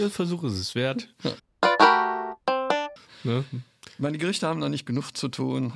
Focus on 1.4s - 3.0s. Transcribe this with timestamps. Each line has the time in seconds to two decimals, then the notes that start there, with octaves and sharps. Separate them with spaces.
1.63 F4 B4 D5
1.80 A3 F#4 G4 A#4 B5
2.48 C4
2.70 D4